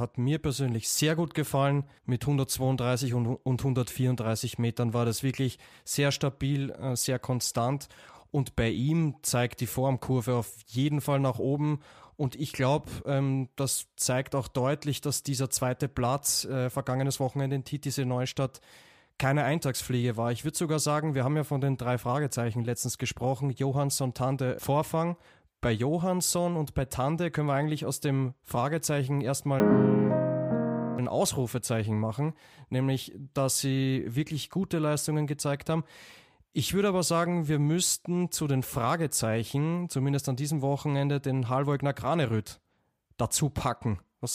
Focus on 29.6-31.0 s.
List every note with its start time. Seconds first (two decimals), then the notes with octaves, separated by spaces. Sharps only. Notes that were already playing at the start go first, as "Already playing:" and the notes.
Already playing: G#2 F3 G#3 A#3
29.70 C3
30.10 D#4
30.51 A#3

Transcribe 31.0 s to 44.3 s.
ein Ausrufezeichen machen, nämlich, dass sie wirklich gute Leistungen gezeigt haben. Ich würde aber sagen, wir müssten zu den Fragezeichen, zumindest an diesem Wochenende, den Halvogner Granerüt dazu packen. Was